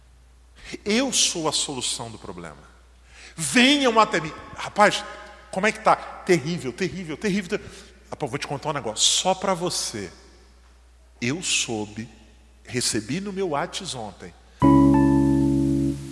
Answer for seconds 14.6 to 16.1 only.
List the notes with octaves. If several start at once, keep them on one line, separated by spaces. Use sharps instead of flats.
C#2 C#3 G#3 C#4 E4 B5
A5